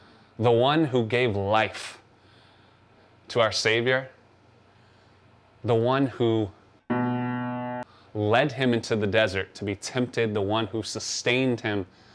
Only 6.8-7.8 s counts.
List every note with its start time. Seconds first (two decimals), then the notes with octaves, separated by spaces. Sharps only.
6.90 B2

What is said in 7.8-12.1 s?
led him into the desert to be tempted, the one who sustained him